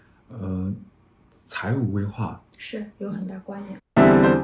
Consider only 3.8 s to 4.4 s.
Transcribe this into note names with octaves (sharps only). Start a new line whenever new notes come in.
E2 D3 G3 C4 E5
C5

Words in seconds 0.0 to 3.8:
呃，财务规划，是有很大关联。